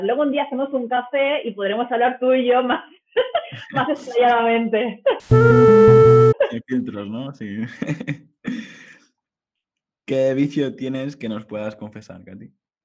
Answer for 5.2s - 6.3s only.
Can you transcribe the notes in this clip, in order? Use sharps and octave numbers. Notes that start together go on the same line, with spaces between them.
B2 A4
A#4
B3 A4
G#3
B2
B2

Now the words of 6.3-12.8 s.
Sin filtros, ¿no? Sí. ¿Qué vicio tienes que nos puedas confesar, Katy?